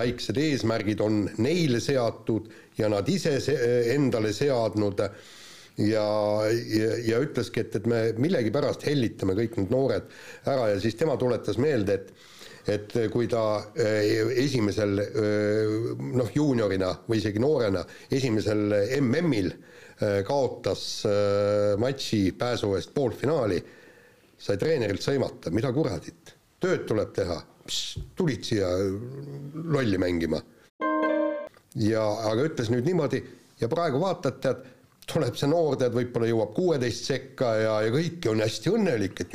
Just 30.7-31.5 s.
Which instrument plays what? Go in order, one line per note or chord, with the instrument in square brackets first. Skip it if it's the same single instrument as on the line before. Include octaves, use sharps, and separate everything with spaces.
[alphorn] D#4 [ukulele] C5
[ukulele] C5
D5